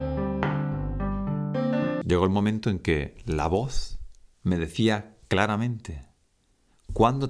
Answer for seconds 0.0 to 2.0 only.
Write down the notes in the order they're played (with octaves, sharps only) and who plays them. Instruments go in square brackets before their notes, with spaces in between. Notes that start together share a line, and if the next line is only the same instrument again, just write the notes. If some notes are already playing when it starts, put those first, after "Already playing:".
Already playing: [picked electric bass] D2 [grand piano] C4
[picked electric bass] G3
D3
G1
G3
D3
[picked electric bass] A#3 [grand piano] C4
[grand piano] D4
[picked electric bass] F3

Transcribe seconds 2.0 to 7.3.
llegó el momento en que la voz me decía claramente, ¿cuándo